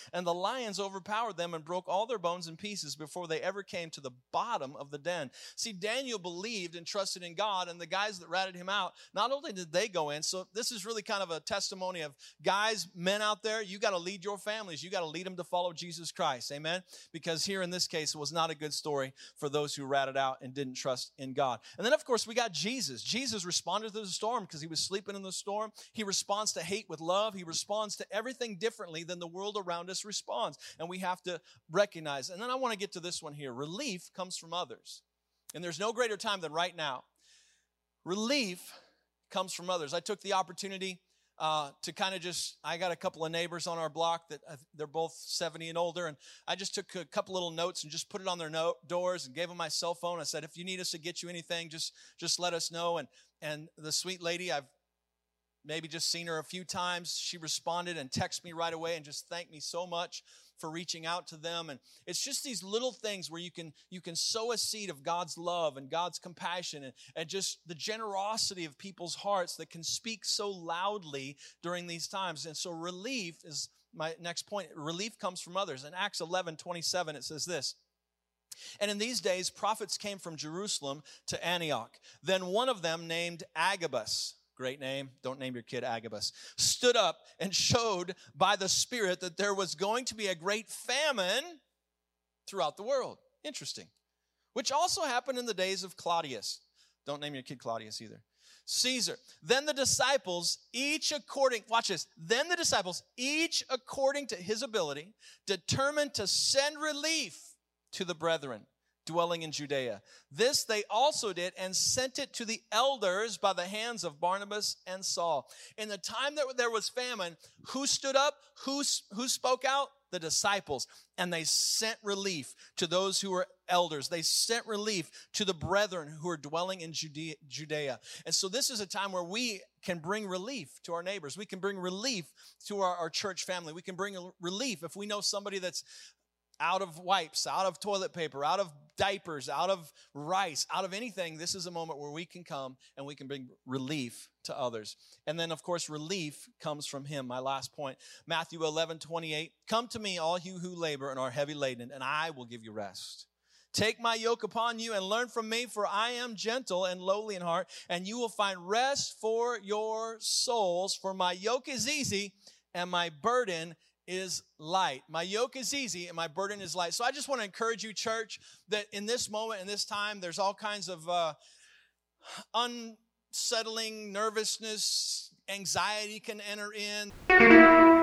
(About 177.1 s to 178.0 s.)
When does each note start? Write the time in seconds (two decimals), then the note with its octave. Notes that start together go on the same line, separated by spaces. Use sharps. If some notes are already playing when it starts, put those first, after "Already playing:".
177.30 F#4
177.40 A#3
177.51 E4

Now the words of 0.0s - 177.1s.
And the lions overpowered them and broke all their bones in pieces before they ever came to the bottom of the den. See, Daniel believed and trusted in God, and the guys that ratted him out, not only did they go in, so this is really kind of a testimony of guys, men out there, you got to lead your families. You got to lead them to follow Jesus Christ. Amen? Because here in this case, it was not a good story for those who ratted out and didn't trust in God. And then, of course, we got Jesus. Jesus responded to the storm because he was sleeping in the storm. He responds to hate with love. He responds to everything differently than the world around us responds. And we have to recognize. And then I want to get to this one here. Relief comes from others. And there's no greater time than right now. Relief comes from others. I took the opportunity uh, to kind of just, I got a couple of neighbors on our block that uh, they're both 70 and older. And I just took a couple little notes and just put it on their note, doors and gave them my cell phone. I said, if you need us to get you anything, just, just let us know. And, and the sweet lady, I've maybe just seen her a few times. She responded and texted me right away and just thanked me so much for reaching out to them. And it's just these little things where you can, you can sow a seed of God's love and God's compassion and, and just the generosity of people's hearts that can speak so loudly during these times. And so relief is my next point. Relief comes from others. In Acts 11, 27, it says this. And in these days, prophets came from Jerusalem to Antioch. Then one of them named Agabus, great name, don't name your kid Agabus, stood up and showed by the Spirit that there was going to be a great famine throughout the world. Interesting. Which also happened in the days of Claudius. Don't name your kid Claudius either. Caesar. Then the disciples, each according, watch this, then the disciples, each according to his ability, determined to send relief to the brethren dwelling in Judea. This they also did and sent it to the elders by the hands of Barnabas and Saul. In the time that there was famine, who stood up? Who, who spoke out? The disciples. And they sent relief to those who were elders. They sent relief to the brethren who are dwelling in Judea. And so this is a time where we can bring relief to our neighbors. We can bring relief to our, our church family. We can bring relief if we know somebody that's out of wipes, out of toilet paper, out of diapers, out of rice, out of anything, this is a moment where we can come and we can bring relief to others. And then, of course, relief comes from Him. My last point Matthew 11, 28. Come to me, all you who labor and are heavy laden, and I will give you rest. Take my yoke upon you and learn from me, for I am gentle and lowly in heart, and you will find rest for your souls. For my yoke is easy and my burden is light. My yoke is easy and my burden is light. So I just want to encourage you, church, that in this moment, in this time, there's all kinds of uh, unsettling nervousness, anxiety can enter in.